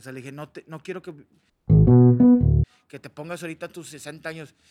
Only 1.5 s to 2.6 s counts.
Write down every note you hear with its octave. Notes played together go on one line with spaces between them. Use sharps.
G#1
B2
B3
D1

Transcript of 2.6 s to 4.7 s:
que te pongas ahorita tus 60 años.